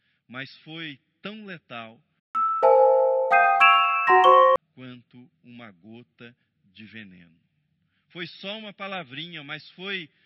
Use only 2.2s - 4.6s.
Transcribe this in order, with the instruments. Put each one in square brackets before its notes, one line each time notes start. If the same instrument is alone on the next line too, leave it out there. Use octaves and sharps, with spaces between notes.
[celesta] E6
A#4 C5 E5 G#5 A5
F5 G5 D#6 G6 C7 D#7
C#6 E6 G#6 D7 E7 F7
F#4 F#5 A#5 C6 A#6
F#4 C5 C6 C#6 G7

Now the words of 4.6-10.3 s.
quanto uma gota de veneno. Foi só uma palavrinha, mas foi